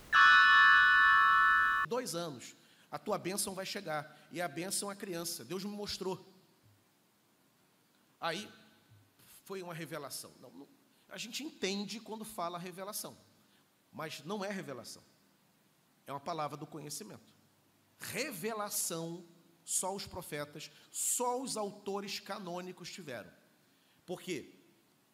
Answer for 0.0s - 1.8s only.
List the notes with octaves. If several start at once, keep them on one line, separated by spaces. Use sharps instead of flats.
C#6 D6 E6 F#6 G#6 A6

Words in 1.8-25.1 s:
dois anos, a tua bênção vai chegar. E a bênção é a criança. Deus me mostrou. Aí foi uma revelação. Não, não, a gente entende quando fala revelação, mas não é revelação. é uma palavra do conhecimento. Revelação, só os profetas, só os autores canônicos tiveram. Por quê?